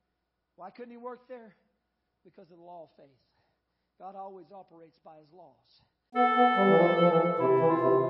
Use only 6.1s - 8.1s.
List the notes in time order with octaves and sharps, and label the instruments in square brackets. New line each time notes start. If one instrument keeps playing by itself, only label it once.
[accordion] B3 [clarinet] A4
[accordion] B3
G3
E3
F3
F3
E3
[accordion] C3 [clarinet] E4
[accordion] E3
[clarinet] F4
[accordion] C3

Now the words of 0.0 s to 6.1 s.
Why couldn't he work there? Because of the law of faith. God always operates by his laws.